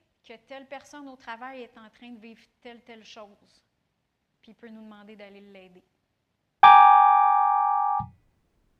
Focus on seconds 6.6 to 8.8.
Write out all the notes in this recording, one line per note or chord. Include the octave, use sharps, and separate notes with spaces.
G5 G#5 A#5 D6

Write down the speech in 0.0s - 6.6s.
que telle personne au travail est en train de vivre telle, telle chose. Puis il peut nous demander d'aller l'aider.